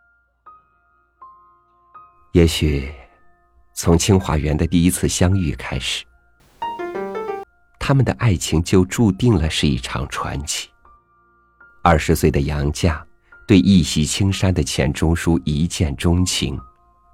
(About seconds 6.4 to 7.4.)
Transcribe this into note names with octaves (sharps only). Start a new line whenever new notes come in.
A#5
F4
G3
A4
G4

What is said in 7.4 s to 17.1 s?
他们的爱情就注定了是一场传奇。二十岁的杨绛对一袭青衫的钱钟书一见钟情，